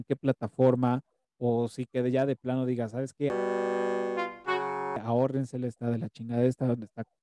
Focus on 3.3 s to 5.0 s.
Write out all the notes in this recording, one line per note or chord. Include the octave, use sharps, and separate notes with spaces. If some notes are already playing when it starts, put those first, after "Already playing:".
Already playing: B2 G3
F4
C#3 F#3 F#4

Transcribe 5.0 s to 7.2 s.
Ahórrensela esta de la chingada esta donde está